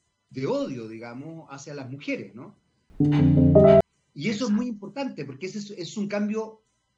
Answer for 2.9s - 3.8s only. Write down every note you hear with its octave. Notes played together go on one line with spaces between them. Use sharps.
D3
F2
F2
G3 D#5
E5